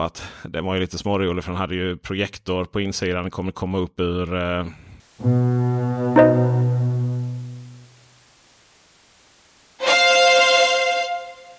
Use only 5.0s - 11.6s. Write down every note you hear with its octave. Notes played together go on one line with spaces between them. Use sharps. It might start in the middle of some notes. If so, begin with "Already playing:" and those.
B2
D#4 C5 D#5
C5 F5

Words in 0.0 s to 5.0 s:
att det var ju lite smårolig för den hade ju projektor på insidan. Den kommer komma upp ur eh,